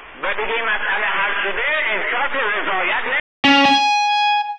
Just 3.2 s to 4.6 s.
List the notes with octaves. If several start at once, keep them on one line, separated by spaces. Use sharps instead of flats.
C#4
G#5